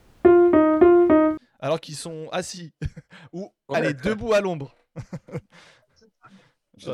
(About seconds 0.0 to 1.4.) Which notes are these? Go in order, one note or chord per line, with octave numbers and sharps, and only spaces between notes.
F4
D#4
F4
D#4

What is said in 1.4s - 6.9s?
alors qu'ils sont assis ou Ouais. allez debout à l'ombre. C'est Ouais.